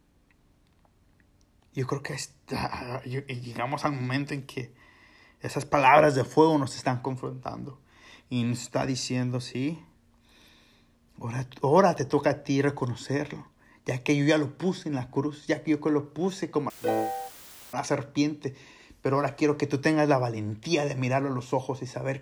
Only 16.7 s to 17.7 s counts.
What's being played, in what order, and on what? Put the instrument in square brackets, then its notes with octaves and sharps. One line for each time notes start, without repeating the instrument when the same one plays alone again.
[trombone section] A2 [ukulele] B4 D#5 G5